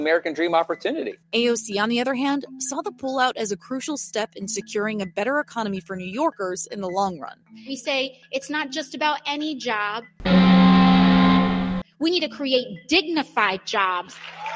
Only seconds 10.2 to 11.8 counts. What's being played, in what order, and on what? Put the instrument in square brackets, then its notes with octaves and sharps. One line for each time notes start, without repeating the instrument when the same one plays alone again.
[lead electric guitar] F#2 C4 [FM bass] F#3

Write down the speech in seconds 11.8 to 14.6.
we need to create dignified jobs,